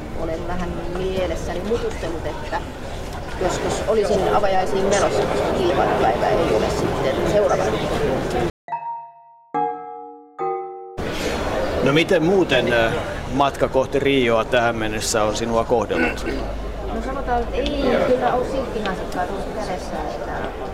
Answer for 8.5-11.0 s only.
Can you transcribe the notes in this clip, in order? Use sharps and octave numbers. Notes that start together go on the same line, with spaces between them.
F5 A#5
D4 A#4 F#5 G#5 D6
F#4 A#4 G5 D#6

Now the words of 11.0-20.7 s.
No miten muuten matka kohti Rioa tähän mennessä on sinua kohdellut? No sanotaan, että ei kyllä ole silkkihansikkaa tuossa kädessä, että